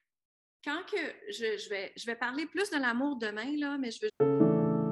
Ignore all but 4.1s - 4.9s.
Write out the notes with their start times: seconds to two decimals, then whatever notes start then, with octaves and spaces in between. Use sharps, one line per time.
4.20 C#3 A4
4.40 E3 A3 D4
4.60 C#3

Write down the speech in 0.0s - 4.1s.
Quand que je, vais, je vais parler plus de l'amour demain, là, mais je veux